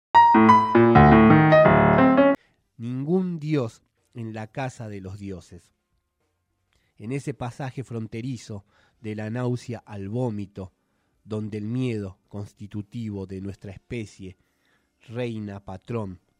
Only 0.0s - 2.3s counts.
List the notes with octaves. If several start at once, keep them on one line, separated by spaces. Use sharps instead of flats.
A#5
A2
B5
A#2
D2
A2
D#3
D#5
D1
C4
C#4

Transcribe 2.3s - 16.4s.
Ningún dios en la casa de los dioses. En ese pasaje fronterizo de la náusea al vómito, donde el miedo constitutivo de nuestra especie, reina patrón,